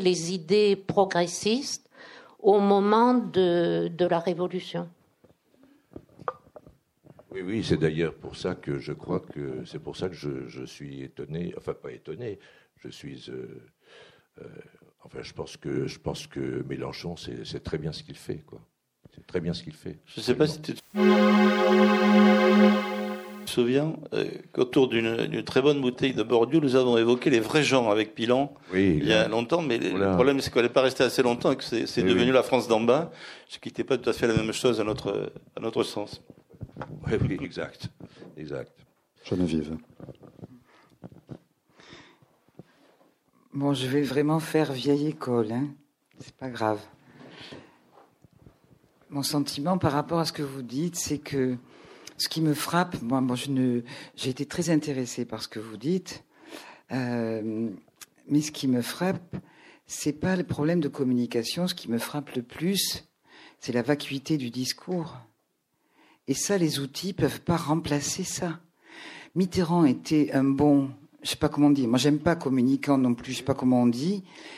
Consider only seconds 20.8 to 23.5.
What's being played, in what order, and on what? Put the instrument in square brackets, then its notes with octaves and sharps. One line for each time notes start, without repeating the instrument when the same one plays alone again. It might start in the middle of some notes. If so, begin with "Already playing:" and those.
[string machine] G#3 F#4 G#4 C5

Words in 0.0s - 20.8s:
les idées progressistes au moment de, la Révolution. Oui, oui, c'est d'ailleurs pour ça que je crois que c'est pour ça que je, suis étonné, enfin pas étonné, je suis, euh, euh, enfin je pense que je pense que Mélenchon c'est très bien ce qu'il fait, quoi. C'est très bien ce qu'il fait. Je ne sais pas si tu te